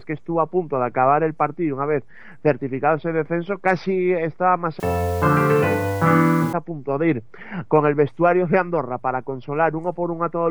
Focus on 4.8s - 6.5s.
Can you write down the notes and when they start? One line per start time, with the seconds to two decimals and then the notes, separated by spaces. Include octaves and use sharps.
4.83 F2 A4
5.22 D3 F3 A3 C5
5.37 G4
5.50 A4
5.62 G2 B4
6.02 E3 B3 D4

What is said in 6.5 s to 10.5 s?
a punto de ir con el vestuario de Andorra para consolar uno por uno a todos